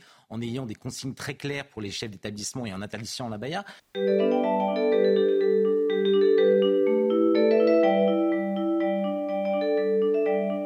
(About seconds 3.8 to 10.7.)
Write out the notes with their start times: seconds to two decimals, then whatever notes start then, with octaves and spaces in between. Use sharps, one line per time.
3.95 G3 G4 B4
4.07 A4 D5
4.19 B3 D4 B4 E5
4.31 D5 G5
4.43 G3 E5 A5
4.60 D5 G5
4.68 B3 D4
4.76 A4 D5
4.92 G3 G4 B4
5.04 A4
5.16 D4 G4
5.29 G4
5.41 G3 A4
5.65 D4
5.89 G3 G4
6.05 G4
6.14 D4
6.21 A4
6.38 G3 G4 B4
6.62 D4
6.87 A3
7.10 E4
7.35 A3 A4 D5
7.51 B4 E5
7.60 E4
7.67 B4 E5
7.83 G3 D5 G5
8.08 E4
8.32 G3
8.56 E4
8.80 G3 D5 G5
9.04 D4
9.29 G3 D5 G5
9.45 D5 G5
9.54 D4
9.61 A4 D5
9.77 G3 A4
10.02 D4
10.14 E5
10.26 G3 D5 G5
10.50 D4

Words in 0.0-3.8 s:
en ayant des consignes très claires pour les chefs d'établissement et en interdisant la baya,